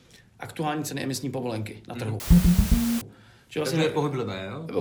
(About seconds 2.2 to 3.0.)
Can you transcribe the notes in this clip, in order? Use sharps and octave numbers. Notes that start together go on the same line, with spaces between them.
F3
F3
G#3
A#3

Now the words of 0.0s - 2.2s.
aktuální ceny emisní povolenky na trhu.